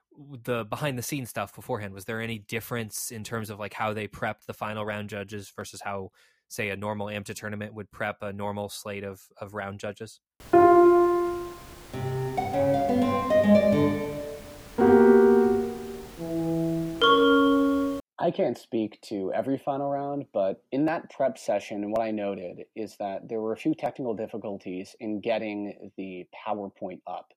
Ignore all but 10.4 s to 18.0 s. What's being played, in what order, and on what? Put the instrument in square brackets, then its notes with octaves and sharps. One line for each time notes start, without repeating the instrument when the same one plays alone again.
[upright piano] F4
[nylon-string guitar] C3
F#5
C#3
F5
B3
C4
D#5
G#3
D5
D3
[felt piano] A#3 B3 F#4 G4
[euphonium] E3
[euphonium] C#4 [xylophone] A#4 C#6